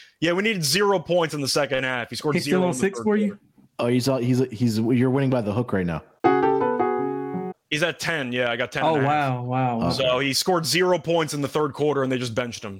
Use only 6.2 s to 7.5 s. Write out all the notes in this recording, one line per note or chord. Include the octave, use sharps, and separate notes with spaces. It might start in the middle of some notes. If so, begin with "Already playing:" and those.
C#3 F#4 G#4
G4 A4
B3 A4 B4
F#4 G#4
C#3
F#3